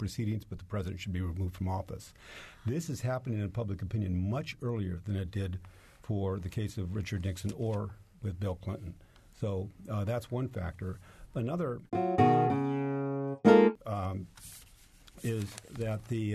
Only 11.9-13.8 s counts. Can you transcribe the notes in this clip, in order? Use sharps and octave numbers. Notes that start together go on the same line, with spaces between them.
F#3 F4
B2 D#3 F#4 G#4
C#3
G#3 A#3 D#4 F4 A4 A#4